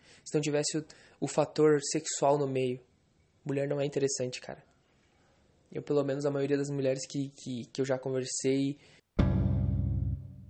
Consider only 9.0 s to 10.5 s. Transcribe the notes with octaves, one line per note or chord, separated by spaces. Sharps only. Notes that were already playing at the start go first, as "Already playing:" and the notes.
C2 F#2 A2 G3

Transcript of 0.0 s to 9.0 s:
Se não tivesse o, o fator sexual no meio. Mulher não é interessante, cara. Eu, pelo menos, a maioria das mulheres que, que, que eu já conversei,